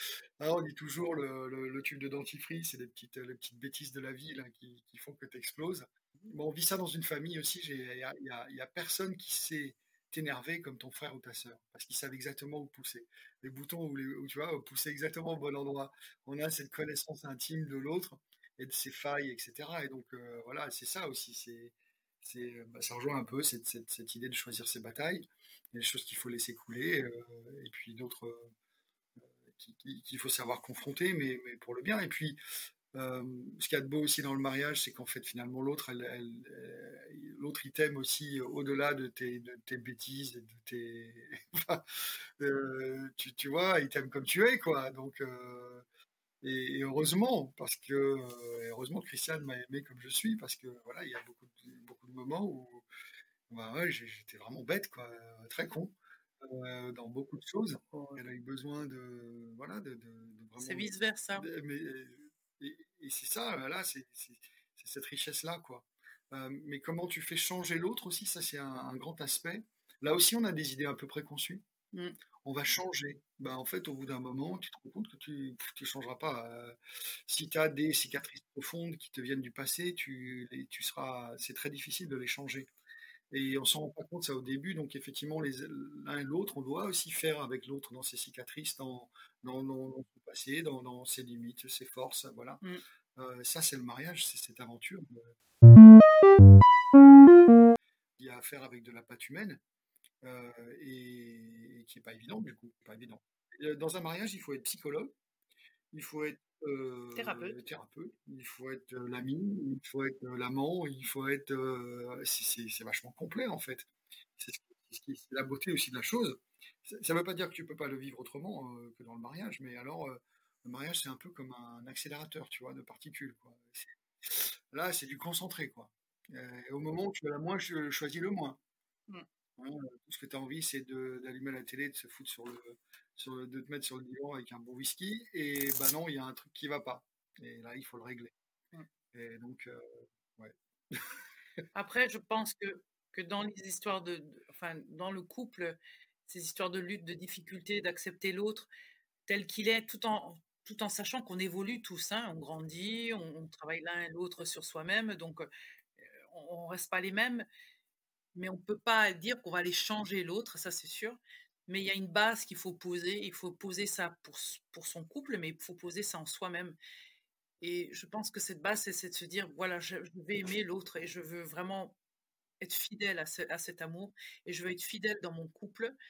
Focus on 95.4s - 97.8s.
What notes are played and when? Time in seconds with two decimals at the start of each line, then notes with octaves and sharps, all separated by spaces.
95.62 A#2
95.76 A3
96.00 D#5
96.23 G4
96.39 G2
96.61 B5
96.94 C#4
97.27 F4
97.48 A#3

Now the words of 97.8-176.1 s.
qu'il y a à faire avec de la pâte humaine euh, et, qui n'est pas évident du coup. Pas évident. Euh, dans un mariage, il faut être psychologue, il faut être thérapeute. thérapeute. il faut être l'ami, il faut être l'amant, il faut être. c'est vachement complet en fait. C'est la beauté aussi de la chose. Ça ne veut pas dire que tu peux pas le vivre autrement que dans le mariage, mais alors le mariage c'est un peu comme un accélérateur, tu vois, de particules. Quoi. Là, c'est du concentré, quoi. Euh, au moment où tu as la moins, je choisis le moins. Mm. Hein, tout ce que tu as envie, c'est d'allumer la télé, de se foutre sur le, de te mettre sur le divan avec un bon whisky. Et bah non, il y a un truc qui va pas. Et là, il faut le régler. Mm. Et donc, euh, ouais. Après, je pense que, que dans les histoires de, enfin, dans le couple, ces histoires de lutte, de difficulté, d'accepter l'autre tel qu'il est, tout en, tout en sachant qu'on évolue tous, hein, on grandit, on, travaille l'un et l'autre sur soi-même, donc on ne reste pas les mêmes, mais on ne peut pas dire qu'on va aller changer l'autre, ça c'est sûr. Mais il y a une base qu'il faut poser, il faut poser ça pour, pour son couple, mais il faut poser ça en soi-même. Et je pense que cette base, c'est de se dire, voilà, je, vais aimer l'autre et je veux vraiment être fidèle à, cet amour et je veux être fidèle dans mon couple,